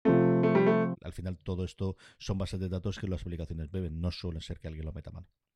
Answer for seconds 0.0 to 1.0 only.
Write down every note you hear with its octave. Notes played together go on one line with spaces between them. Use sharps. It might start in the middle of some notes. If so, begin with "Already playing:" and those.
C3 F3 A3 C4 F4
A3
G3
A3